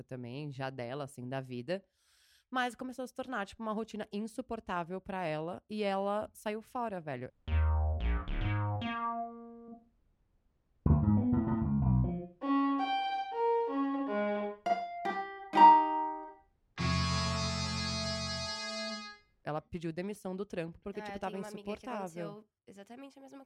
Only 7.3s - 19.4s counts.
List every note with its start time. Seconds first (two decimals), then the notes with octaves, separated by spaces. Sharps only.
7.48 D#2
8.00 A#1
8.28 D1
8.41 G#2
8.81 A#3
10.85 D2
11.03 G#2
11.17 B3
11.32 A2
11.47 A2
11.61 C#2
11.81 B1
12.04 F3
12.42 C#4
12.79 G5
13.32 A#4
13.70 C#4
14.07 G#3
14.66 F5
15.05 G4
15.53 D#4 G4 A#5
16.79 E2 C3 F3 A3 G#4 C#5